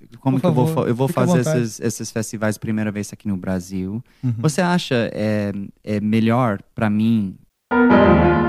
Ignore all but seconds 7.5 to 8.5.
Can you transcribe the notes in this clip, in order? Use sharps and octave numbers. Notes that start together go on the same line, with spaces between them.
B3 A#4
F2 G3 G#3
D#2 F3
F4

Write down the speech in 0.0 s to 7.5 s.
Como Por que eu vou, eu vou fazer esses, esses festivais primeira vez aqui no Brasil? Uhum. Você acha é, é melhor pra mim,